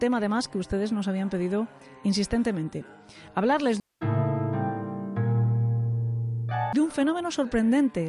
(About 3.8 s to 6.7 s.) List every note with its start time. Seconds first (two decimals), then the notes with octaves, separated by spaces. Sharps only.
4.01 A2 C#3 A3 A#3 D#4 E4
4.53 G3 C4
5.16 A#2
6.49 D5 D#5 F#5 G#5 A5